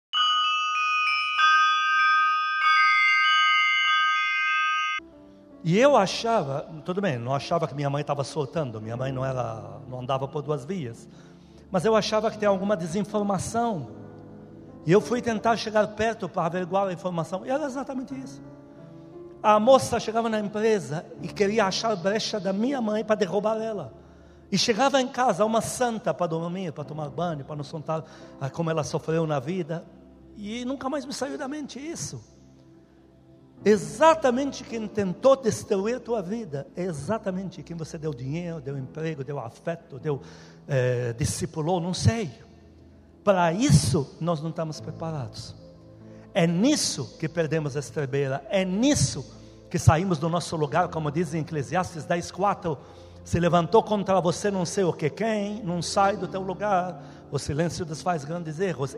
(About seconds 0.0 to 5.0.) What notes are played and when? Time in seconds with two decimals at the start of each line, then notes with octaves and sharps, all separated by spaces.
0.13 D#6 F#6 F#7
0.44 E7
0.75 D#7
1.07 D7
1.38 D#6 G6
1.99 D7
2.61 D#6 G6 C#7
2.76 C7
2.92 C7
3.08 F7
3.24 F#7
3.54 F7
3.69 F#7
3.85 D#6 G6 F7
4.16 D#7
4.47 E7
4.78 F7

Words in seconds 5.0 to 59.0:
E eu achava, tudo bem, não achava que minha mãe estava soltando, minha mãe não era, não andava por duas vias, mas eu achava que tem alguma desinformação. E eu fui tentar chegar perto para averiguar a informação, e era exatamente isso. A moça chegava na empresa e queria achar brecha da minha mãe para derrubar ela. E chegava em casa, uma santa para dormir, para tomar banho, para não soltar como ela sofreu na vida. E nunca mais me saiu da mente isso. Exatamente quem tentou destruir a tua vida é exatamente quem você deu dinheiro, deu emprego, deu afeto, deu é, discipulou, não sei. Para isso nós não estamos preparados. É nisso que perdemos a estrebeira, é nisso que saímos do nosso lugar, como diz em Eclesiastes 10:4, se levantou contra você não sei o que quem, não sai do teu lugar. O silêncio desfaz grandes erros.